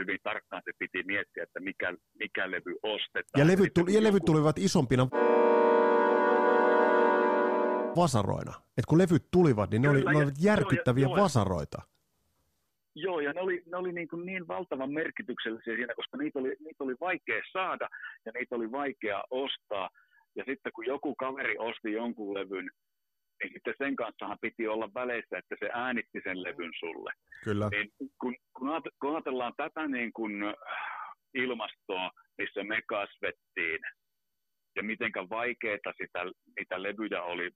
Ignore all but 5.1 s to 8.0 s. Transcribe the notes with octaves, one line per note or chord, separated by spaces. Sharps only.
G#3 A#3 B3 D4 D#4 F#4